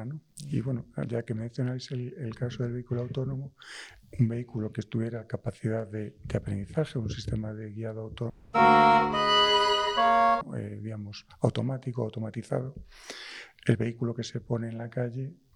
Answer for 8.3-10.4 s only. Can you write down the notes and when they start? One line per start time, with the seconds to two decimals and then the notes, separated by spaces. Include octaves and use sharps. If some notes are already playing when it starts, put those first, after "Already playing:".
8.55 D2 A#3 F#4 A#4 E6
9.13 G#4 D#5 B5 F#6
9.97 A#3 C#5